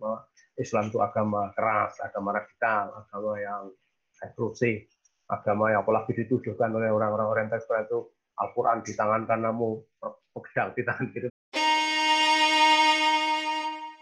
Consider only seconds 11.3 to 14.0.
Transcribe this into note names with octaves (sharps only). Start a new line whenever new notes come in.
D#4 A#5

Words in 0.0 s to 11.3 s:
bahwa Islam itu agama keras, agama radikal, agama yang eksklusif, agama yang apalagi dituduhkan oleh orang-orang orientalis itu Al-Quran di tangan kananmu, pegang di tangan kiri,